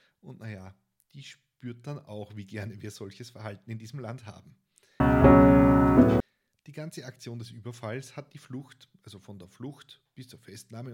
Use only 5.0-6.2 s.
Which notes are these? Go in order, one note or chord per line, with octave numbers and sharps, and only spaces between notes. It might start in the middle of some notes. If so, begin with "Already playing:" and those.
Already playing: C#2 B2 F#3 C#4
C#2 B2 F#3 C#4
A2 F#3 B3 E4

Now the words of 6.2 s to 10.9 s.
Die ganze Aktion des Überfalls hat die Flucht, also von der Flucht bis zur Festnahme